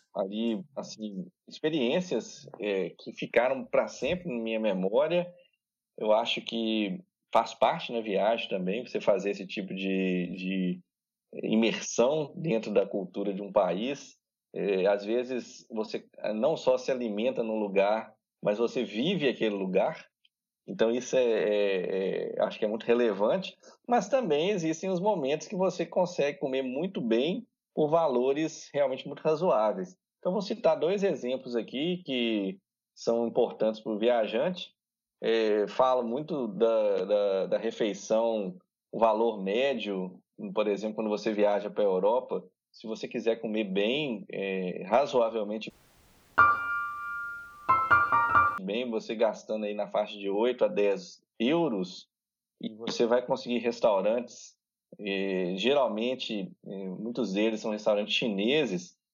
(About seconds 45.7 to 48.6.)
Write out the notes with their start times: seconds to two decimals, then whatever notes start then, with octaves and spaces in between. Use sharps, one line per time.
46.38 D6 F6
47.69 C6 E6
47.91 D6 F6
48.12 A#5 D6
48.29 E6
48.35 D6 F6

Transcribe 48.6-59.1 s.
bem, você gastando aí na faixa de 8 a 10 euros, e você vai conseguir restaurantes, é, geralmente, é, muitos deles são restaurantes chineses,